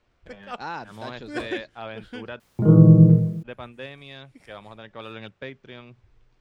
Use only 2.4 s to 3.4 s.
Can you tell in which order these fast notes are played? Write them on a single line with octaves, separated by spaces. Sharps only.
A#2 G#3 D#3 E3